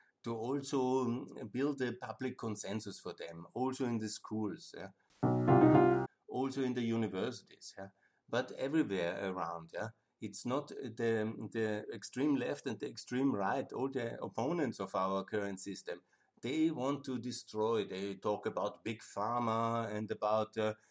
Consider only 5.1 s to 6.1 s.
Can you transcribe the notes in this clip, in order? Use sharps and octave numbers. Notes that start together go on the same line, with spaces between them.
B1
C2 F4
D#4
C2 F4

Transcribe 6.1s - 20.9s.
Also in the universities, yeah? but everywhere around. Yeah? It's not the, the extreme left and the extreme right, all the opponents of our current system. They want to destroy. They talk about big pharma and about uh,